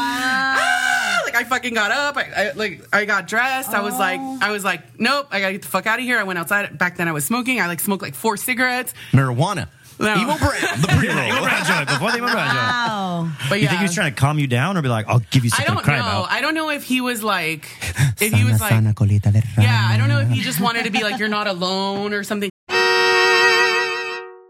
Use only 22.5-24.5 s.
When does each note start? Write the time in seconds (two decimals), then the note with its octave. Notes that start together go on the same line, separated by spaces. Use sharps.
22.70 F#4 A#4 D#6 E6 G6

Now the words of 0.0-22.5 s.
ah! like I fucking got up. I, I like I got dressed. I was like, Oh. I was like, nope, I gotta get the fuck out of here. I went outside. Back then, I was smoking. I like smoked like four cigarettes. Marijuana. No. Evil brand. The pre-roll. Evil Brad joint, before the Evil Brad joint. Wow. But You think he was trying to calm you down or be like, I'll give you some. I something don't to cry know. about? I don't know if he was like, if he was like, Sana colita de yeah, I don't know if he just wanted to be like, you're not alone or something.